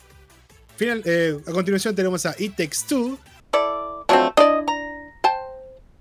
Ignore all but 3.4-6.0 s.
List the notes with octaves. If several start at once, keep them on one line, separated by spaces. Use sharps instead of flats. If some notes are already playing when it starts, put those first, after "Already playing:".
E4 A4 D5
F3 F#3 A3 A#3 C4 D4
D4 E4 D5 D#5
A#5
C5 G5 A5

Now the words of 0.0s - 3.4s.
eh, a continuación tenemos a It Takes Two,